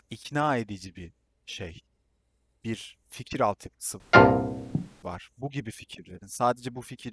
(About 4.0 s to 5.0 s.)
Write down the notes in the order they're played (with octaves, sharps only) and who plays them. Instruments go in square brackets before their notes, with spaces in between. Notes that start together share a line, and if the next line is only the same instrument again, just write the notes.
[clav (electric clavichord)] C2 G2 A#2 F4 A#4 F5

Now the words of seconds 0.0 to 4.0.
ikna edici bir şey. Bir fikir altyapısı